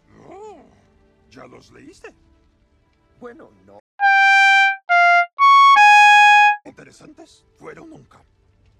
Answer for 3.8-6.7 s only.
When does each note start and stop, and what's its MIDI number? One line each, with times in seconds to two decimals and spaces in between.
4.02 4.72 79
4.91 5.21 77
5.40 5.75 85
5.77 6.51 80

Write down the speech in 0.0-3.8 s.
Oh, ¿Ya los leíste? Bueno, no.